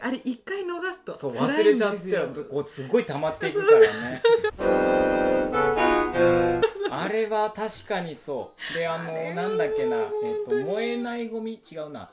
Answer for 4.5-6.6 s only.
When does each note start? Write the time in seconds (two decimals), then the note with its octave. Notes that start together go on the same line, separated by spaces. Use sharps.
4.59 F2 G3 B3 D#4 C5
5.52 C#3 B3 A4
5.75 B3 D#4 F4 F#4 G#4
6.13 B2 F3